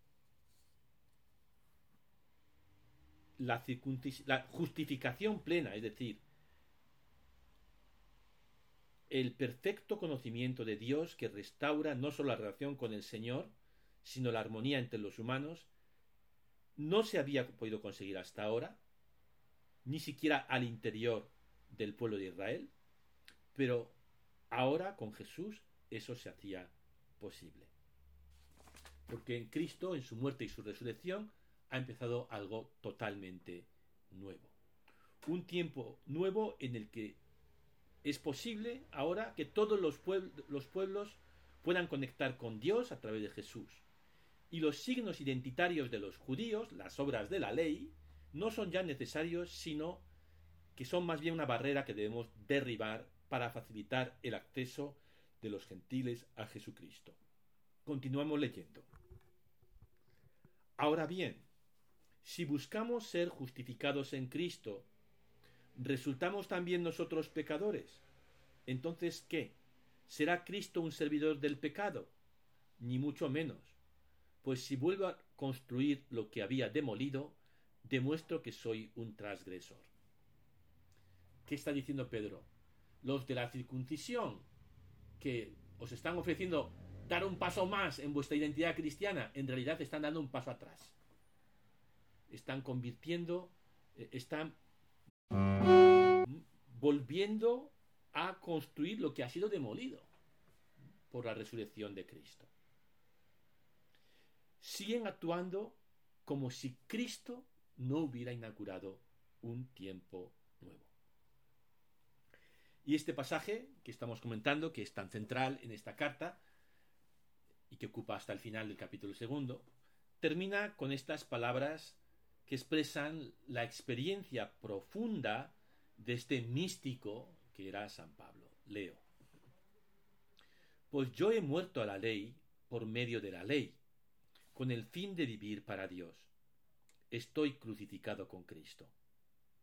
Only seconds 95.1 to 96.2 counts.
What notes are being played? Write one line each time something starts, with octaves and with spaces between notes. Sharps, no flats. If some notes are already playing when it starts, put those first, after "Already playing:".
G2
F#4